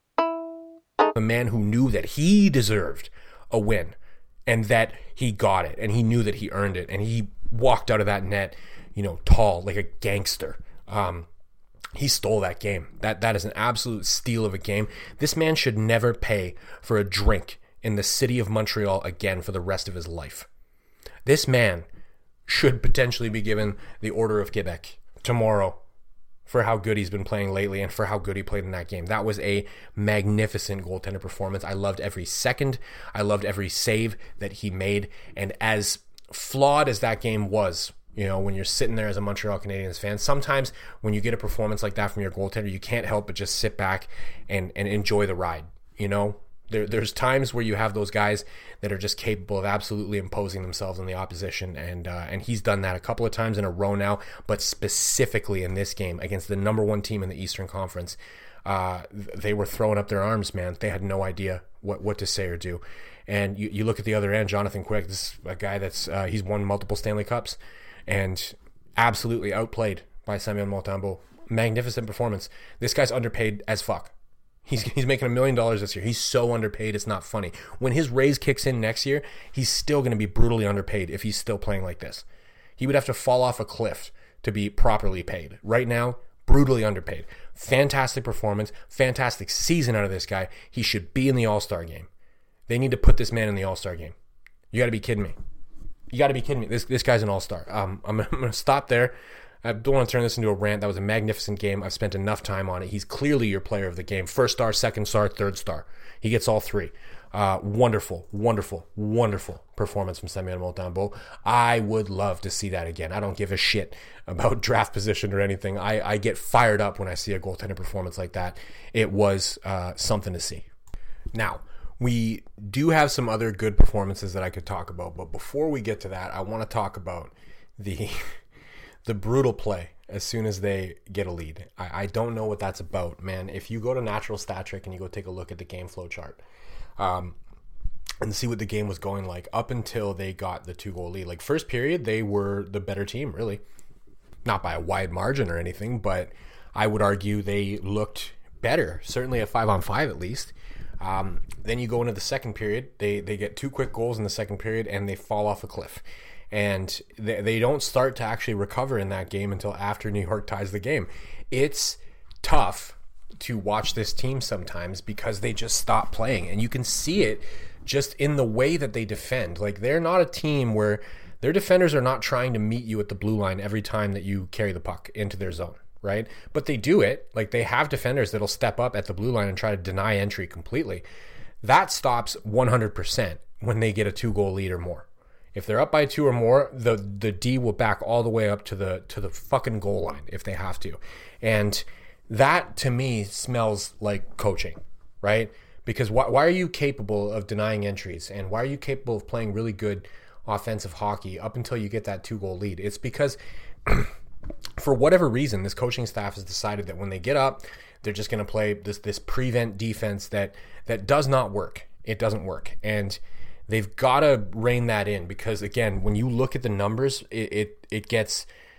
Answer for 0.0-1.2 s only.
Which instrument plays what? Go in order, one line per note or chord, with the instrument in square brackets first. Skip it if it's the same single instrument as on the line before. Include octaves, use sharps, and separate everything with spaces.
[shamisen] E4
G#3 A3 D#4